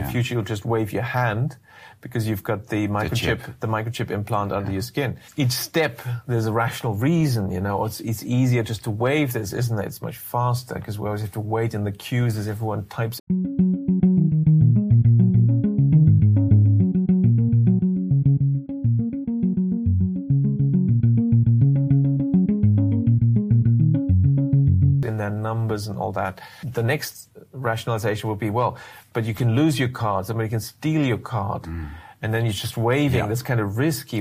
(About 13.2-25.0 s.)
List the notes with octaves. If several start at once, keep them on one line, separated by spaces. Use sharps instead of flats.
F#3
C#4
F#3
C#4
F#3
F#3
D#3
D#3
D#3
A#2
G#3
A#2
A#2
F#3
A#2
C#4
G#3
C#3
D#3
G#2
G#2
C#4
G#2
C#4
F#3
F#3
F#3
A#2
A#3
A#2
F#3
F#3
C#4
C#3
C#3
C#3
C#4
C#4
A#2
A#3
C#4
A#3
F#3
F#3
A#3
F#2
F#3
C#4
C#3
G#3
C#3
F#3
A#2
A#2
A#3
A#2
A#2
C#3
C#4
C#3
C#4
C#4
F#3
G#3
G#2
C#4
A#3
A#2
A#2
G#3
A#2
A#2
D#3
C#4
F#2
C#3
C#4
C#3
F#2
C#3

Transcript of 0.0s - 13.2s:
in the future you'll just wave your hand because you've got the microchip, the, the microchip implant under your skin. Each step, there's a rational reason, you know, it's, it's easier just to wave this, isn't it? It's much faster because we always have to wait in the queues as everyone types